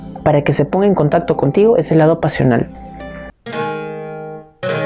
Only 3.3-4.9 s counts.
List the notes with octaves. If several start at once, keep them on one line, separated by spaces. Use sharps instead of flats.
A#3
D#3 G#3
F#3
D#3 G#3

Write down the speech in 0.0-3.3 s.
para que se ponga en contacto contigo es el lado pasional.